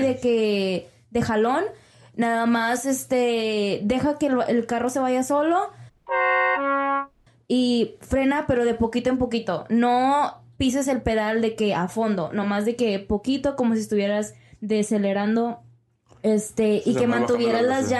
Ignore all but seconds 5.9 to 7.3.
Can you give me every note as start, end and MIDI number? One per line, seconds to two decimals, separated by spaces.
6.09 6.54 66
6.09 6.54 72
6.09 6.54 82
6.56 7.00 61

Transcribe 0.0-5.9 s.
de que de jalón, nada más este deja que el, el carro se vaya solo